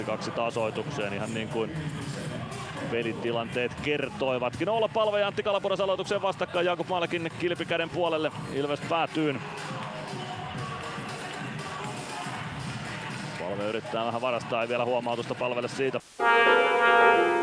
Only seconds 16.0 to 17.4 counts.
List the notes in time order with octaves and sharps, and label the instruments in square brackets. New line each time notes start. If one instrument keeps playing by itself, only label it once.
[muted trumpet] A#3 [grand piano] G#4 A#4
[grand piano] A#4
A4 B4
[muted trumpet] A#3
[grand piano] G#4 A#4
G4 A4
F4